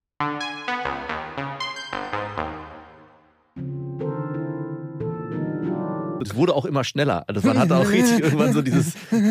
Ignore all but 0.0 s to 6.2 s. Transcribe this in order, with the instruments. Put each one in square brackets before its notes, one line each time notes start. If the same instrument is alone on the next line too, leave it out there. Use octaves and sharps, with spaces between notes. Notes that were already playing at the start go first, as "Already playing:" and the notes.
[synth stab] D3
G#5
B3
C#2
D#2
C#3
C6
G6
G1
G#2
D#2
[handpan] C#3 F3 C4
D3 D#3 C4 A4 A#4 C5
E4
A#2 E3 A4
D3 E3 G3 B3 D#4 A#4
F#3 G3 D4 E4 F4 G4